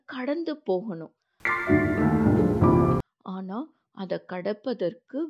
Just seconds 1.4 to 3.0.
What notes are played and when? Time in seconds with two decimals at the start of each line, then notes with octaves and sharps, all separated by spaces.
1.45 C6 D6 F6 A6 B6 C7
1.67 D#1 G#2 D3 F#4 E5
1.98 D#2 A3
2.25 C#2 G2 A#2
2.39 F3 G#4
2.61 D#1 A#1 C3 E3 B5 D6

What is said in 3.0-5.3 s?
ஆனால் அதை கடப்பதற்கு